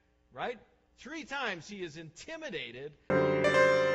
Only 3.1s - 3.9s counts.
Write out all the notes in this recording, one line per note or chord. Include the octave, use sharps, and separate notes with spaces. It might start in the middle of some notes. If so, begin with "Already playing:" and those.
Already playing: F#2 D3 G3 C5
D5
C5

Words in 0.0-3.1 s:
Right? Three times he is intimidated